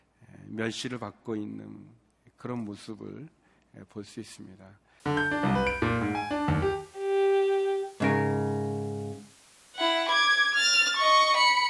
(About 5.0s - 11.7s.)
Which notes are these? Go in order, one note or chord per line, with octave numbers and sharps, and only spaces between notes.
D3
G6
D4
C2
B4
D7
A#2
G#2
G#5
D4
D#2
G4
G4
G#2 C#3 A#4
E4 F#5
D6 G#6
F6 A6
D#5 C#6
B5 C#7